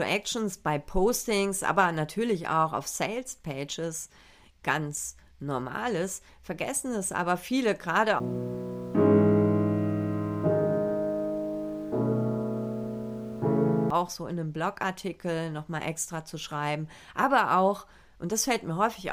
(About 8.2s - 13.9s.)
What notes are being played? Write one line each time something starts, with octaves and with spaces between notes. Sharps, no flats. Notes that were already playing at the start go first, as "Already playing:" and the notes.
Already playing: B2 F#3 B3 E4
G#2 E3 G#3 C#4
D#3 G#3 D#4
B2 A3 C#4 E4
C#3 E3 A3 C#4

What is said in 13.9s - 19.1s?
auch so in einem Blogartikel nochmal extra zu schreiben, aber auch, und das fällt mir häufig